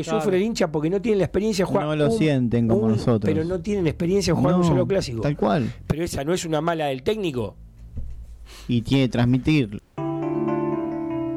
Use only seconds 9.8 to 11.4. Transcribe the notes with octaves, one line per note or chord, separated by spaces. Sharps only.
D3 E4 G4
D4 F4
A3
D4 F4
A#3 E4
D4
C3 E4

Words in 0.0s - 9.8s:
Claro. sufre el hincha porque no tienen la experiencia de jugar. No lo sienten como nosotros. Pero no tienen experiencia de jugar un No, solo clásico. Tal cual. Pero esa no es una mala del técnico. Y tiene que transmitir.